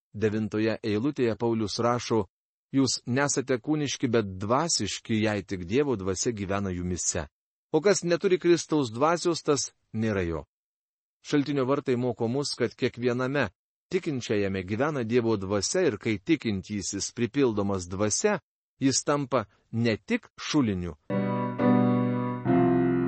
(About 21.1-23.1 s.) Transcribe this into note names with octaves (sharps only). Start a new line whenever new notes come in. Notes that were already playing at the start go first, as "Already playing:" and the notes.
Already playing: B2 G3 B3 D4
B2 G3 B3 D4
C2 C3 F3 C4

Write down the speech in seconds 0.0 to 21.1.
9 eilutėje Paulius rašo, Jūs nesate kūniški, bet dvasiški, jei tik Dievo dvasia gyvena jumise. O kas neturi Kristaus dvasios, tas nėra jo. Šaltinio vartai moko mus, kad kiekviename tikinčiajame gyvena Dievo dvasia ir kai tikintysis pripildomas dvasia, jis tampa ne tik šuliniu,